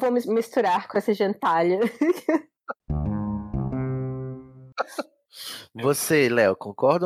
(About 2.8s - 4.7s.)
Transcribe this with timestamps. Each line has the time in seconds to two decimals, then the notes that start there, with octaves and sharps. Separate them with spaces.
2.90 D2
3.06 G#2
3.54 C2
3.72 C3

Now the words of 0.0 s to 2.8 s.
vou mis- misturar com essa gentalha.